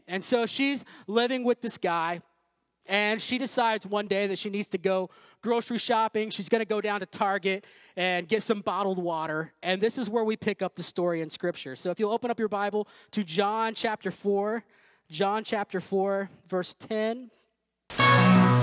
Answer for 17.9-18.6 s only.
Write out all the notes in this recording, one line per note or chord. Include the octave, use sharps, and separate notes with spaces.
B2 C#5
F#3
B2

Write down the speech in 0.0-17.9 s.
And so she's living with this guy. And she decides one day that she needs to go grocery shopping. She's going to go down to Target and get some bottled water. And this is where we pick up the story in Scripture. So if you'll open up your Bible to John chapter 4, John chapter 4, verse 10.